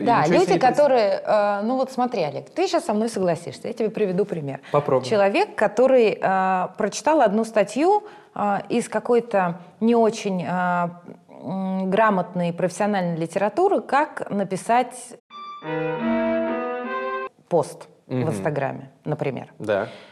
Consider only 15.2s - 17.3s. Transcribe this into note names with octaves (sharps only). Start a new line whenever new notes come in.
D6
D#3 B4
A#3 E4
B3
G4 C5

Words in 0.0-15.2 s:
Да, люди, которые... Э, ну вот смотри, Олег, ты сейчас со мной согласишься, я тебе приведу пример. Попробуй. Человек, который э, прочитал одну статью э, из какой-то не очень э, грамотной профессиональной литературы, как написать